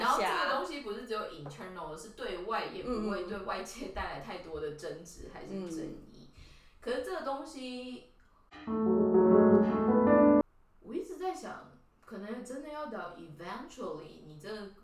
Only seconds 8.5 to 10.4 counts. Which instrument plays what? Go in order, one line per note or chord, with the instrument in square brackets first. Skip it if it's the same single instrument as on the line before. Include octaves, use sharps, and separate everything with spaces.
[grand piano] A3
F#3
G#3
F#3
A3
G#3
G#3
A3
B3
D4